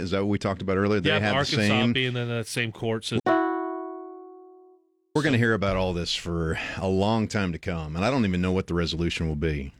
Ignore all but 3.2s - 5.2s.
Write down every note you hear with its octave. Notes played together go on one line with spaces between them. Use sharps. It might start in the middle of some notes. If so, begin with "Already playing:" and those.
E4 F#4